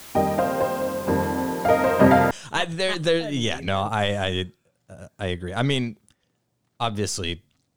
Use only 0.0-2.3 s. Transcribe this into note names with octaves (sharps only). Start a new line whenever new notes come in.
F2 D#3 G3 D#5 G5
C5 F5
C5
F2 D#3 G3
F5
A#4 D#5
C5
F2 C3 G3 A#4 D#5
F5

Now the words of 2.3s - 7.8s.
I, there, there. Yeah, no, I, I, uh, I agree. I mean, obviously,